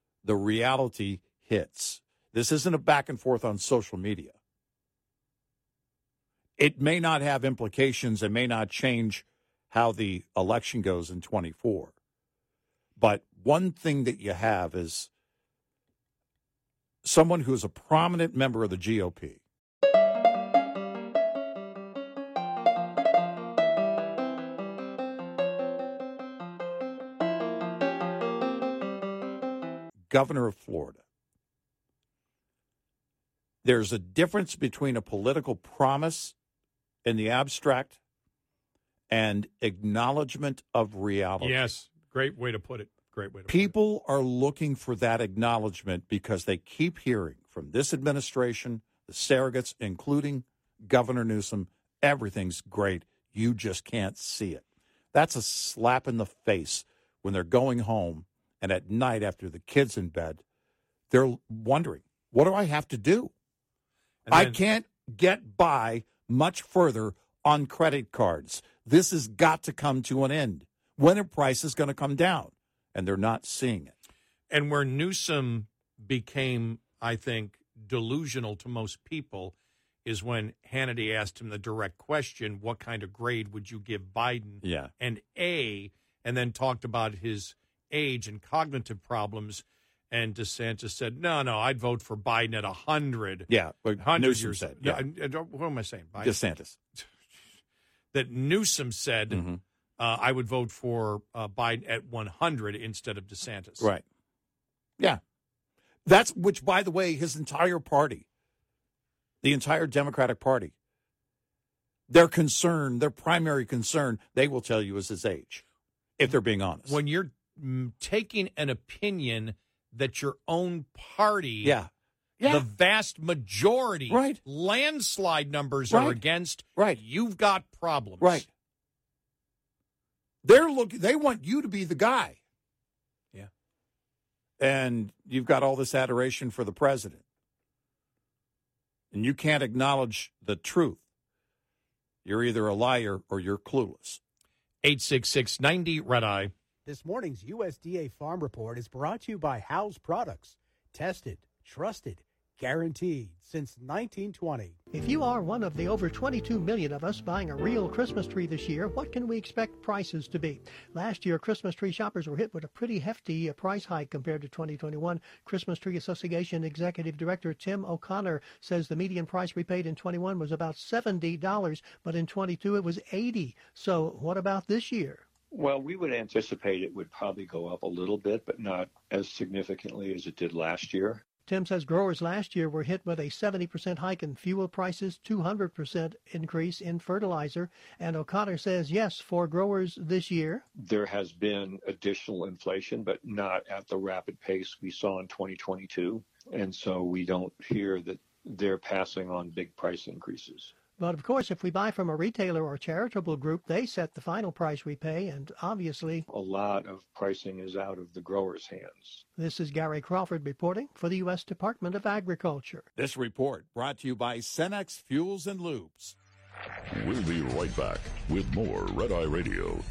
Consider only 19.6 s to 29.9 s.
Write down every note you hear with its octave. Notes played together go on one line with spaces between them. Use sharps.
C#5
G3 E5
A#3
F5
G3
C#4 F5
G3
A#3
C#4 E5
C#4
G3
G3
C#4
C#4
F3 G5
A#3
F5
F3
C#4 F5
E5
F3 F5
A#3
E3 E5
G3
E3
C4
E3
G3
C4
C4
F3
F3 C#5
C4
C4
C4
C4
F3
F3 C5
C4
C4
F3 E4
A#3
F3
C#4 G4
F3
A#3
C4
C4
G3
G3
C4
C4
E3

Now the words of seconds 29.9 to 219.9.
governor of Florida. There's a difference between a political promise in the abstract and acknowledgement of reality. Yes, great way to put it. Great way to People are looking for that acknowledgement because they keep hearing from this administration, the surrogates, including Governor Newsom, everything's great. You just can't see it. That's a slap in the face when they're going home and at night after the kids in bed, they're wondering, what do I have to do? And I can't get by much further on credit cards. This has got to come to an end. When are prices going to come down? And they're not seeing it. And where Newsom became, I think, delusional to most people is when Hannity asked him the direct question, what kind of grade would you give Biden? Yeah. And A, and then talked about his age and cognitive problems. And DeSantis said, no, no, I'd vote for Biden at 100. Yeah, what 100 Newsom years said, yeah. I- I don't- what am I saying? Biden? DeSantis. that Newsom said, Mm-hmm. uh, I would vote for uh, Biden at 100 instead of DeSantis. Right. Yeah. That's which, by the way, his entire party, the entire Democratic Party, their concern, their primary concern, they will tell you is his age, if they're being honest. when you're mm, taking an opinion that your own party, yeah. yeah. the vast majority, Right. landslide numbers are against, Right. You've got problems, Right. They're looking, they want you to be the guy. Yeah. And you've got all this adoration for the president. And you can't acknowledge the truth. You're either a liar or you're clueless. Eight six six ninety red eye. This morning's USDA Farm Report is brought to you by House Products. Tested, trusted, guaranteed since 1920. If you are one of the over 22 million of us buying a real Christmas tree this year, what can we expect prices to be? Last year, Christmas tree shoppers were hit with a pretty hefty uh, price hike compared to 2021. Christmas Tree Association Executive Director Tim O'Connor says the median price we paid in 21 was about $70, but in 22 it was 80. So what about this year? Well, we would anticipate it would probably go up a little bit, but not as significantly as it did last year. Tim says growers last year were hit with a 70% hike in fuel prices, 200% increase in fertilizer, and O'Connor says yes, for growers this year, There has been additional inflation, but not at the rapid pace we saw in 2022. And so we don't hear that they're passing on big price increases. But of course, if we buy from a retailer or charitable group, they set the final price we pay, and obviously, A lot of pricing is out of the growers' hands. this is Gary Crawford reporting for the U.S. Department of Agriculture. This report brought to you by Cenex Fuels and Lubes. We'll be right back with more Red Eye Radio